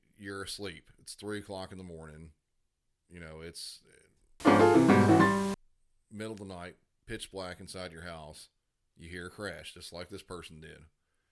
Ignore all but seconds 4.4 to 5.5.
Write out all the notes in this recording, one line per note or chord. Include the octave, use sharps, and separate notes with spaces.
G#2 F3 B3 C#4 D4 F4
F4 G#4 A4
C3 E3
G#2 B2 G3
A1 E3 F#4
G3 C6 A6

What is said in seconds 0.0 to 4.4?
you're asleep. It's three o'clock in the morning. You know, it's